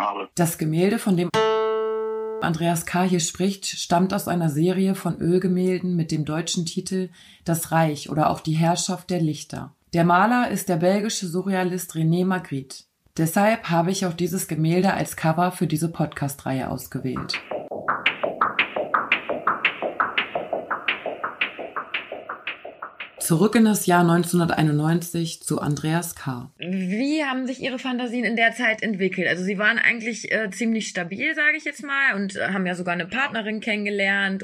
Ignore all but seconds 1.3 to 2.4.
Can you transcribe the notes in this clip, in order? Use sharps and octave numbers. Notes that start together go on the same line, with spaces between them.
A3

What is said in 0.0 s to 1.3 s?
habe. Das Gemälde, von dem